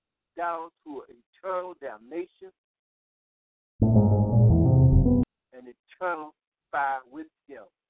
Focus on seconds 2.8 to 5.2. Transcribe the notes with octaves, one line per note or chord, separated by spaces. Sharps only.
A2
G#2
G#2
A#2
E2
C3
F#1
B3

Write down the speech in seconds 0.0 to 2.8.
down to eternal damnation